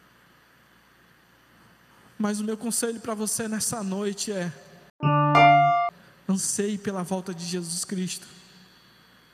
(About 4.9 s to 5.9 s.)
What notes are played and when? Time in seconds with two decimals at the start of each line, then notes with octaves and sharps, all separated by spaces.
5.03 D3 D4
5.35 F5 D6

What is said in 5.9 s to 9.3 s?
anseie pela volta de Jesus Cristo.